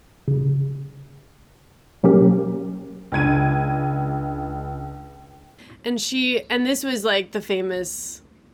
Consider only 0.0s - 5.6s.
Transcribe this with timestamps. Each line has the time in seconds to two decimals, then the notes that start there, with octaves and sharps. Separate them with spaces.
0.28 C#3
2.03 B2 F#3 A#3 C#4 G4 A#4
3.12 C#2 D4 G#6 D#7